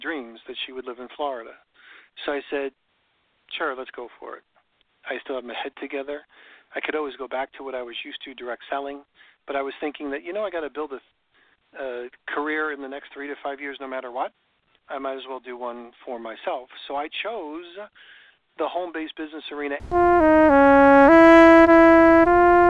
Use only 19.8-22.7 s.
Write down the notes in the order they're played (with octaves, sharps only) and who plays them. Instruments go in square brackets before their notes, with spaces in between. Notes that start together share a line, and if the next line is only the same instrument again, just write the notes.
[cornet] F4
D#4
C#4
E4
E4
F4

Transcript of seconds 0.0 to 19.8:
dreams that she would live in Florida. So I said, Sure, let's go for it. I still have my head together. I could always go back to what I was used to, direct selling. But I was thinking that, you know, I got to build a uh, career in the next three to five years no matter what. I might as well do one for myself. So I chose the home based business arena